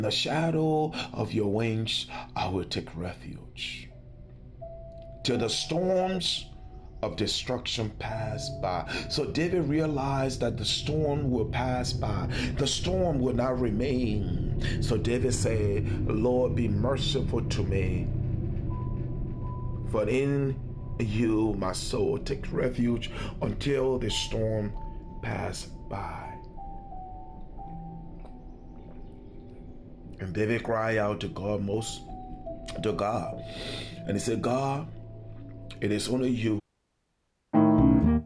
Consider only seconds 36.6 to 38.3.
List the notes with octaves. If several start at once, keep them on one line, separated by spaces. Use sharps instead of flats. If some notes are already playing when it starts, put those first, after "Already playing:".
A2 D#3 D#4
B1 C#4
D#2 G3 A#3